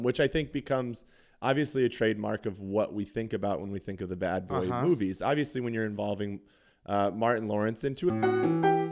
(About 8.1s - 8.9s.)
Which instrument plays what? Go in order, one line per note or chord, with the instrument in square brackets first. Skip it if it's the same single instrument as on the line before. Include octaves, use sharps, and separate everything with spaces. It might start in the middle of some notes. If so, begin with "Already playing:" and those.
Already playing: [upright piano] A2
F#4 F#5
E3
G4 G5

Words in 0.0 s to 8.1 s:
which I think becomes obviously a trademark of what we think about when we think of the bad boy Uh-huh. movies. Obviously, when you're involving uh, Martin Lawrence and to